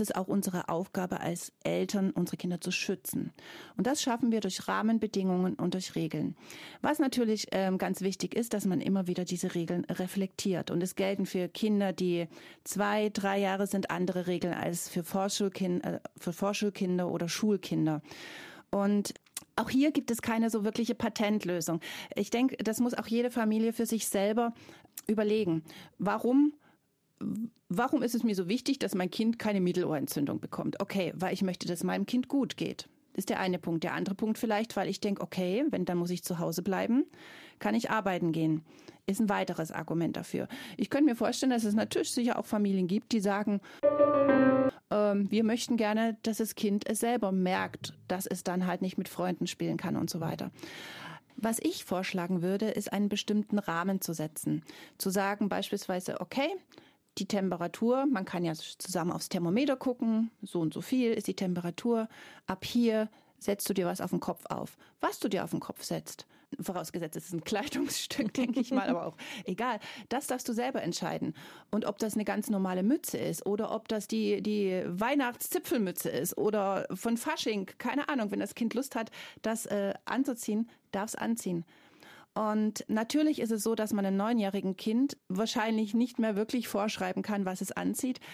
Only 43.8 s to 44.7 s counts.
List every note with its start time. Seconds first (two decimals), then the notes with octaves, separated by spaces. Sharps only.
43.83 D4
43.99 D4
44.14 C#4
44.29 C4